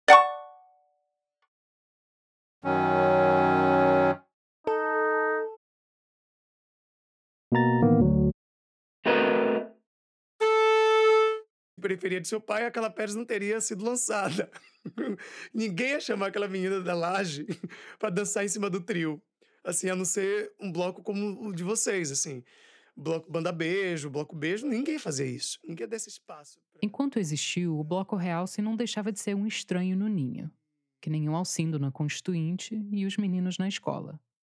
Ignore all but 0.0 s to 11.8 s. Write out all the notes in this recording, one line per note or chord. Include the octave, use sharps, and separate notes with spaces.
D5 F#5 A5 C#6
F#2 D#3 F#3 C#4
D#4 A4
B2 A#3 B3 A#5 A6
A2 D#3 E3 A#3 B3
D2 F#3
A3 C4 F#4 A#4 B4 D#5
A4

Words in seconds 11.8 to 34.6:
periferia de seu pai, aquela Pérez não teria sido lançada. Ninguém ia chamar aquela menina da laje para dançar em cima do trio. Assim, a não ser um bloco como o de vocês, assim. Bloco Banda Beijo, Bloco Beijo, ninguém fazia isso. Ninguém desse espaço. pra- Enquanto existiu, o Bloco Realce não deixava de ser um estranho no ninho, que nem um Alcindo na Constituinte e os meninos na escola.